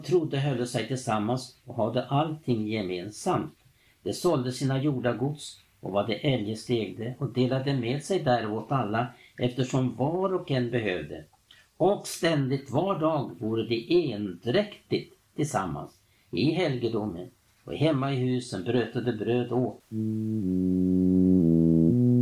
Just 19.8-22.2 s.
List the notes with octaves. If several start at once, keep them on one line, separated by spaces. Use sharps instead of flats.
A2
F#2
E2
B2